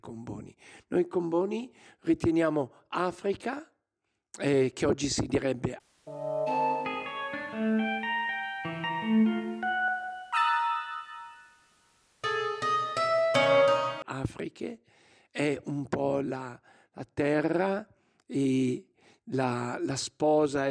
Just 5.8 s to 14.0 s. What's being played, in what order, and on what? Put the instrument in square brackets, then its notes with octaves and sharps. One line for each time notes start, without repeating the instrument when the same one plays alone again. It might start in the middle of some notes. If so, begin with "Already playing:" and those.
[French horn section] D3 D#5
[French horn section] D#3 C4 [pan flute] A5
[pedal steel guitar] G#4
C#5
D4
A3
G5
A#5
G5
E3
A#5
A3
F4
[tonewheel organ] F#5
[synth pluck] A#5 D#6 E6 F#6 A6
[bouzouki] G#4 A4
D#5
E5
D#3 C#4
D#4